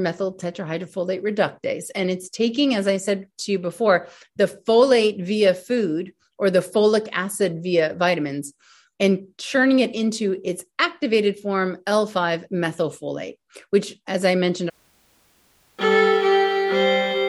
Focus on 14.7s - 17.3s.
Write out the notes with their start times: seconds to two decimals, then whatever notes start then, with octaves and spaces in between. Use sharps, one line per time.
15.79 G3 A4
16.21 G4
16.68 G3 C5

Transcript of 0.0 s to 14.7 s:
methyl tetrahydrofolate reductase. And it's taking, as I said to you before, the folate via food or the folic acid via vitamins and churning it into its activated form, L5 methylfolate, which, as I mentioned